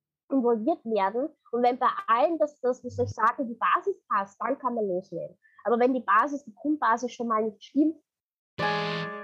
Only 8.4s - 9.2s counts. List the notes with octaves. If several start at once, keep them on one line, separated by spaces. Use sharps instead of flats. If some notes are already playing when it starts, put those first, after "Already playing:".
E3 G#3 C#5 D5 G#5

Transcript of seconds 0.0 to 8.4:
involviert werden. Und wenn bei allen das, das, wie soll ich sagen, die Basis passt, dann kann man loslegen. Aber wenn die Basis, die Grundbasis schon mal nicht stimmt,